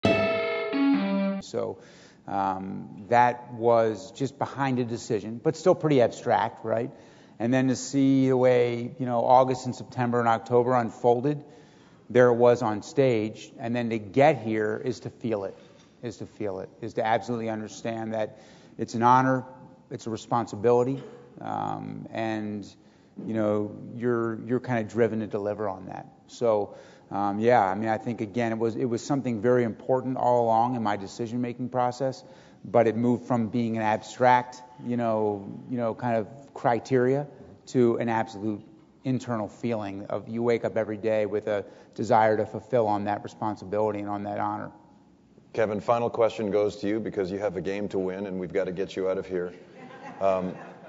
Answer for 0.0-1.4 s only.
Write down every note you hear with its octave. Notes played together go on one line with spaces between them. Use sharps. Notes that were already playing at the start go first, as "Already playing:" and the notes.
G#4 A4 E5
C#4
G3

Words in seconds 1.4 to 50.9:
So um, that was just behind a decision, but still pretty abstract, right? And then to see the way, you know, August and September and October unfolded, there it was on stage, and then to get here is to feel it, is to feel it, is to absolutely understand that it's an honor, it's a responsibility, um, and you know you're you're kind of driven to deliver on that. So um, yeah, I mean I think again it was it was something very important all along in my decision making process, but it moved from being an abstract, you know, you know kind of criteria to an absolute internal feeling of you wake up every day with a desire to fulfill on that responsibility and on that honor. Kevin, final question goes to you because you have a game to win and we've got to get you out of here. Um,